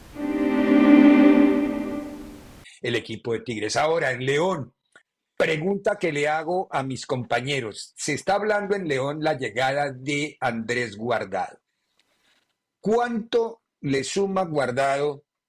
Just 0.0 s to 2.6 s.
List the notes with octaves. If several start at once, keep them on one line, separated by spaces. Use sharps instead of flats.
A3 B3 C4 D4 D#4 G4